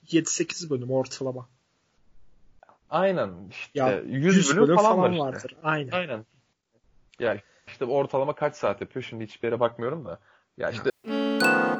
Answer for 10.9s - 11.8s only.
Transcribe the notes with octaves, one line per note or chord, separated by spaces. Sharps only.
A3 C#4
D#3 F3 B3 F#6 E7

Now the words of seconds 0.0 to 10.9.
7-8 bölüm ortalama. Aynen işte ya, 100, 100 bölüm, bölüm falan, falan var vardır. Aynen. Aynen. Ya işte ortalama kaç saat yapıyor şimdi hiçbir yere bakmıyorum da. Ya işte